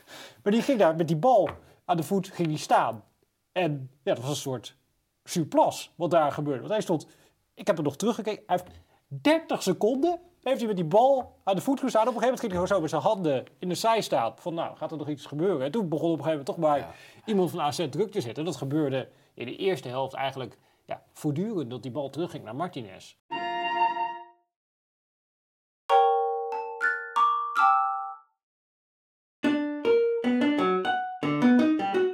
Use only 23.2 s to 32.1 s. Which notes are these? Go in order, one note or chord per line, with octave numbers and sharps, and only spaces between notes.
F4 A#5
A#4 C#5 G5 A#5 C#6
A5
F6 F#6 A6
A#5 C#6 D6
G5 A5 D6 E6 F6
D4
A#4
B3
D4
F#3
F#5
D3
B3
D#4
G3
F#4